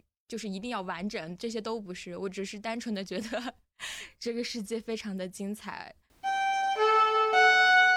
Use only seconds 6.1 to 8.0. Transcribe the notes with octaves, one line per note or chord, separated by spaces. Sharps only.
G5
A4
F#5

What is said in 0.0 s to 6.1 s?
就是一定要完整，这些都不是，我只是单纯的觉得这个世界非常的精彩，